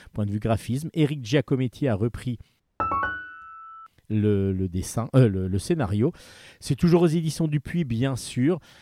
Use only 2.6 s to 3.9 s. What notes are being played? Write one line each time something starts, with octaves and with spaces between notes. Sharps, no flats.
E6
C#6
F#6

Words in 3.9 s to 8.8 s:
le, dessin, euh, le, scénario. C'est toujours aux éditions Dupuis, bien sûr.